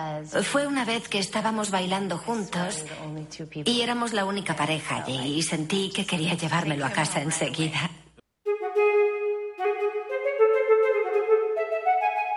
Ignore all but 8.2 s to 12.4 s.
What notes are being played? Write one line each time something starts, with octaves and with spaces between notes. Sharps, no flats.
G#4
F#4
G#4
F#4
G#4
G#4
C5
C#5
A4
C5
A4
C5
G#4
F#4
G#4
A4
E5
E5
F#5
G#5
G#5